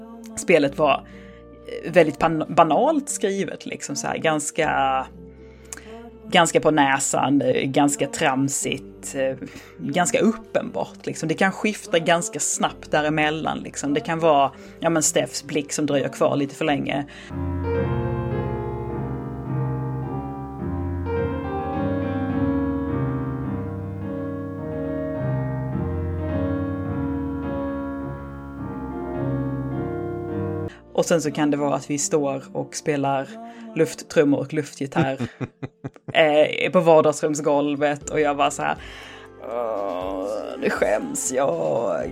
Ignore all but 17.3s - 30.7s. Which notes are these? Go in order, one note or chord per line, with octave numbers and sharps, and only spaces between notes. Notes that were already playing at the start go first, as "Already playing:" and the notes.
Already playing: F2 C#3
A#4
C2 A#2 C5
C5
C2 A#2 G#4
C#2 C3 D#3
C2 C3 D#3
C#2 C#3 G4
F2 C#3
A#4
D#2 C#3 C5
C5
G4
C#4
G2 D#3 C#4
C4
D#2 C#3 C#4
C#2 C3 D#3
G2 D#3
G2 D#3 C#4
D#2 D#3 D#4
C#4
D#4
C2 C3 D#3 D#4
F2 D#3
D#4
G2 D#3 C#4
D#2
C#3
C#2 C#3 C#4
C#2 C#3
C2 C3 D#3
F4
D#4
C2 C3 D#3 C#4
G2 D#3 F4
G2 D#3